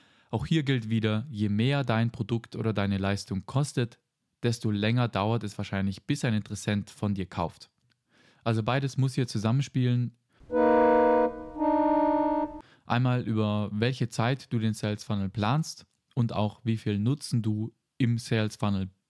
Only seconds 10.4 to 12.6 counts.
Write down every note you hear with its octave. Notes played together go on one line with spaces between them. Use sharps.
A#3 D#4 B4
D4 D#4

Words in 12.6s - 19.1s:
Einmal über welche Zeit du den Sales Funnel planst und auch wie viel Nutzen du im Sales Funnel